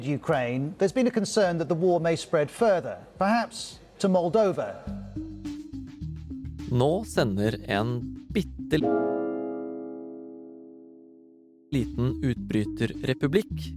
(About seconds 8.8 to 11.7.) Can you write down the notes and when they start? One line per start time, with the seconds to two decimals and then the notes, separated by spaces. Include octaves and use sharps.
8.81 C4 E4 G#4 D5 F5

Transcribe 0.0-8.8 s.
Ukraine, there's been a concern that the war may spread further, perhaps to Moldova. Nå sender en bitte